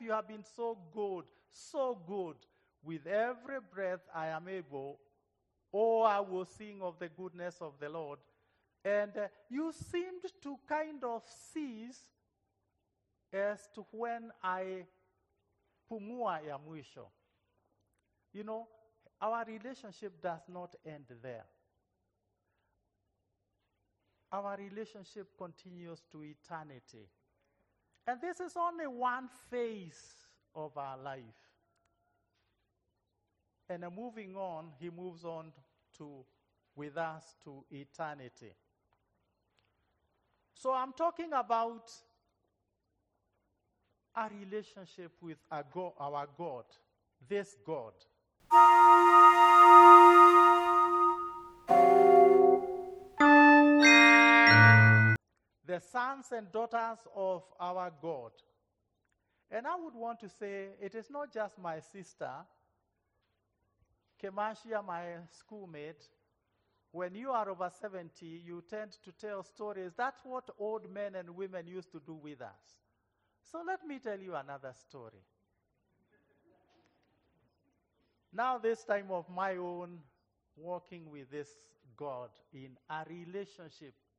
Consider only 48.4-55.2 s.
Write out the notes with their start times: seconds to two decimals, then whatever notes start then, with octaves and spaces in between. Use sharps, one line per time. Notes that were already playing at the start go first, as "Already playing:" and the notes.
48.51 F4 A#5 D#6
51.69 C3 F#3 F#4 F5
53.20 D4 A5 D#6
53.83 A#3 G6 A#6 C7 D#7
54.47 A2 F#6 B6